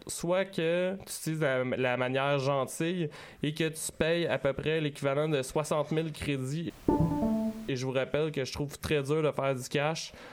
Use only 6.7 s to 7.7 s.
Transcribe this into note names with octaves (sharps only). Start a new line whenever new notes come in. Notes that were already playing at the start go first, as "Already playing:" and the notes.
D4
E3
D4
A3